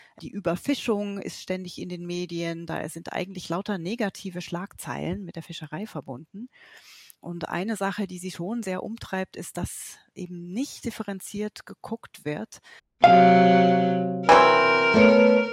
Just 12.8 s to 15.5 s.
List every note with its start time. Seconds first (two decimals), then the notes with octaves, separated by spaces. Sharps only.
13.04 C3 F#3 F5
14.29 E3 F#3 C4 A#4
14.94 A3 B3 C#5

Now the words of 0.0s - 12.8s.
Die Überfischung ist ständig in den Medien. Da sind eigentlich lauter negative Schlagzeilen mit der Fischerei verbunden. Und eine Sache, die sie schon sehr umtreibt, ist, dass eben nicht differenziert geguckt wird